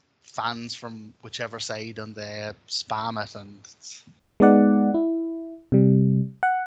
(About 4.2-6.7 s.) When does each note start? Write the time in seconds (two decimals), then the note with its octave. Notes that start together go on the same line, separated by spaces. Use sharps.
4.40 G#3 B3 D#4 D5 F#5
4.94 E4
5.72 C3 G3
6.43 F#5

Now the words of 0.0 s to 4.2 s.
fans from whichever side and they spam it and